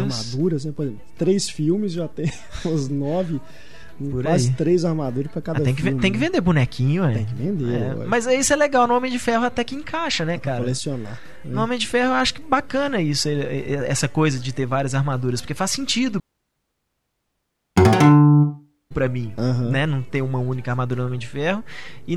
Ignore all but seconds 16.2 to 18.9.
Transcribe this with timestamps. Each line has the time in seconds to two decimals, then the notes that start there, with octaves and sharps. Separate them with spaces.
17.77 F#2
17.85 A2
17.93 F#3
18.00 D3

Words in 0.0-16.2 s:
armaduras, né? Por exemplo, três filmes já tem uns nove por quase aí. três armaduras pra cada ah, tem filme. Que, tem que vender bonequinho, é. Tem que vender. É, mas isso é legal, no Homem de Ferro até que encaixa, né, cara? Colecionar. Né? No Homem de Ferro eu acho que bacana isso, essa coisa de ter várias armaduras, porque faz sentido